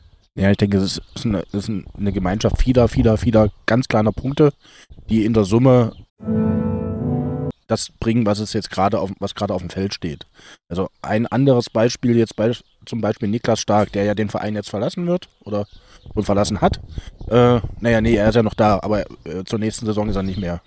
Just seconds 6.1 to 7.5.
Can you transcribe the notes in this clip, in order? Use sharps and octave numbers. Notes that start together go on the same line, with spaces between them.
G1 C#2 F#2 A2 E3 A3
F2 B2 D3 B3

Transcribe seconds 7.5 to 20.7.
das bringen, was es jetzt gerade auf, was gerade auf dem Feld steht. Also ein anderes Beispiel jetzt bei, zum Beispiel Niklas Stark, der ja den Verein jetzt verlassen wird oder und verlassen hat. Äh, naja, nee, er ist ja noch da, aber äh, zur nächsten Saison ist er nicht mehr.